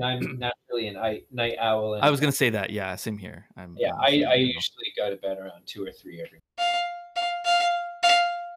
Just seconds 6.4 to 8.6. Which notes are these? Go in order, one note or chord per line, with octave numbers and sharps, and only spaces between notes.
F5
F5
F5
F5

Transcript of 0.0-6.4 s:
I'm naturally an I, night owl. And I was gonna say that. Yeah, same here. I'm. yeah I'm I, I usually go to bed around two or three every